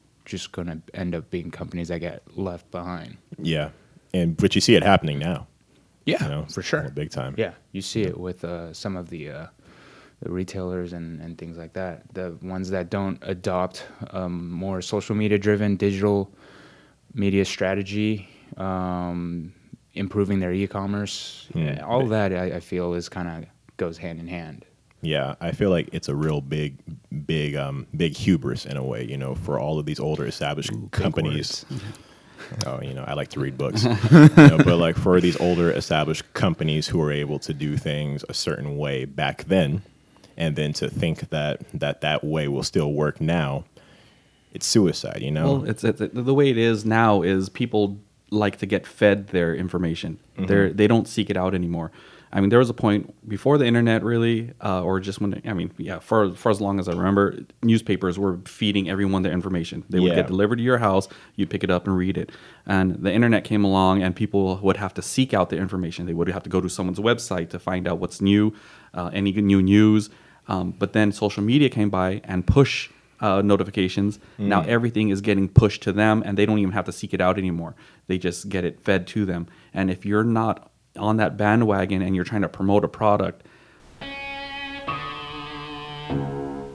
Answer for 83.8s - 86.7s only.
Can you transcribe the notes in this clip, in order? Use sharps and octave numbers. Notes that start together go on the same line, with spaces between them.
C#4
D3 C#6 D#6 E7
C#2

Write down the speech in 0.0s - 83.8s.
just going to end up being companies that get left behind. Yeah, and but you see it happening now. Yeah, you know, for sure. big time. Yeah, you see it with uh, some of the uh, the retailers and, and things like that. The ones that don't adopt um, more social media driven digital media strategy, um, improving their e-commerce, yeah, all that I, I feel is kind of goes hand in hand. Yeah, I feel like it's a real big, big, um, big hubris in a way. You know, for all of these older established companies. Oh, you know, I like to read books, You know, but like for these older established companies who are able to do things a certain way back then, and then to think that that that way will still work now, it's suicide. You know. Well, it's, it's the way it is now is people like to get fed their information. They're they don't seek it out anymore. I mean, there was a point before the internet, really, uh, or just when I mean, yeah, for for as long as I remember, newspapers were feeding everyone their information. They would Yeah. get delivered to your house, you'd pick it up and read it. And the internet came along, and people would have to seek out the information. They would have to go to someone's website to find out what's new, uh, any new news. Um, but then social media came by and push uh, notifications. Now everything is getting pushed to them, and they don't even have to seek it out anymore. They just get it fed to them. And if you're not on that bandwagon and you're trying to promote a product,